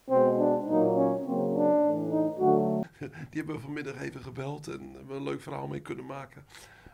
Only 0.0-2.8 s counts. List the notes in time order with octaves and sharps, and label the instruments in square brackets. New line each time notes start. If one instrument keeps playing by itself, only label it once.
[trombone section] B2 G#3 C4
D4
A#2 F#3 A#3 D#4
C#4
C#3 F#3 A#3 C4
D4
A2 E3 A3
D#4
D3 F#3 A3 F#4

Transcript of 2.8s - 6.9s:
Die hebben we vanmiddag even gebeld en we een leuk verhaal mee kunnen maken.